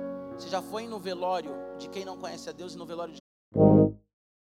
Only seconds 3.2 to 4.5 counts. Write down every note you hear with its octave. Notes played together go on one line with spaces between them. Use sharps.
G#1 G#2 D#3 G3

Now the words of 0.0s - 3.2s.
Você já foi no velório de quem não conhece a Deus e no velório de